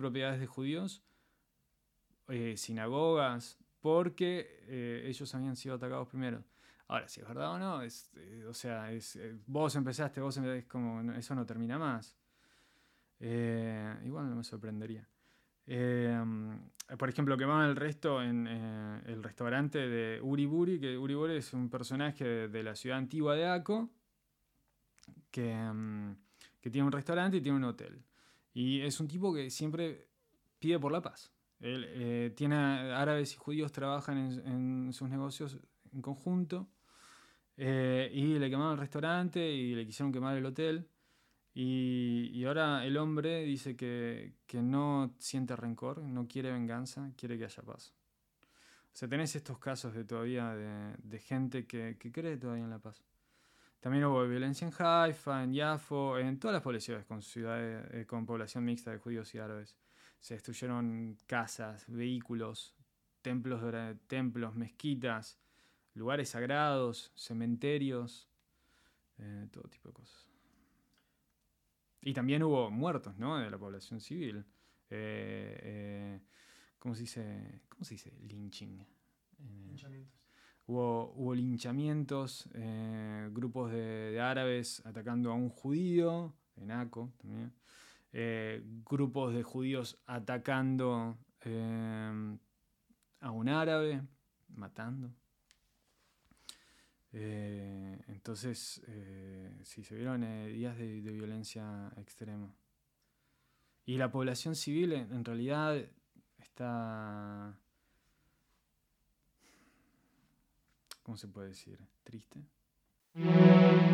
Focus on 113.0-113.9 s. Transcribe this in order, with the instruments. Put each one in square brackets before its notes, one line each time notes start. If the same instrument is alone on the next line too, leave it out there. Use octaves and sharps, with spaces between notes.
[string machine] E3 F#3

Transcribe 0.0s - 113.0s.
propiedades de judíos, eh, sinagogas, porque eh, ellos habían sido atacados primero. Ahora, si es verdad o no, es, o sea, es, vos empezaste, vos empezaste, como, eso no termina más. igual no me sorprendería. por ejemplo, quemaban el resto en el restaurante de Uriburi, que Uriburi es un personaje de, la ciudad antigua de Ako, que, que tiene un restaurante y tiene un hotel. Y es un tipo que siempre pide por la paz. Él eh, tiene árabes y judíos trabajan en, sus negocios en conjunto. Eh, y le quemaron el restaurante y le quisieron quemar el hotel. Y, ahora el hombre dice que, no siente rencor, no quiere venganza, quiere que haya paz. O sea, tenés estos casos de todavía de, gente que, que cree todavía en la paz. También hubo violencia en Haifa, en Yafo, en todas las poblaciones con ciudades eh, con población mixta de judíos y árabes. Se destruyeron casas, vehículos, templos, templos mezquitas, lugares sagrados, cementerios, eh, todo tipo de cosas. Y también hubo muertos, ¿no? De la población civil. Eh, ¿Cómo se dice? ¿Cómo se dice? Lynching. Hubo, linchamientos, eh, grupos de, árabes atacando a un judío, en Aco también, eh, grupos de judíos atacando eh, a un árabe, matando. entonces, sí, se vieron días de, violencia extrema. Y la población civil en realidad está ¿cómo se puede decir? Triste,